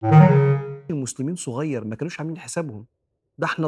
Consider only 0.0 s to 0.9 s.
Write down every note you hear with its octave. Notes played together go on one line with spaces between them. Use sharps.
A2
D#3
F#3
C#3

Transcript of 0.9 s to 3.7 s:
المسلمين صغير ما كانوش عاملين حسابهم. ده إحنا